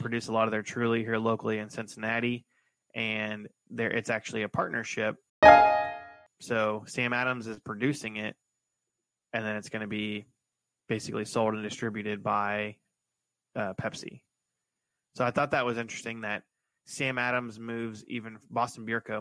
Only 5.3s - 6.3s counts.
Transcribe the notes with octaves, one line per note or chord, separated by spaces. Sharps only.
D#5 F5 G#5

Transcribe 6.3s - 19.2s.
So Sam Adams is producing it, and then it's going to be basically sold and distributed by uh, Pepsi. So I thought that was interesting that Sam Adams moves even Boston Beer Co.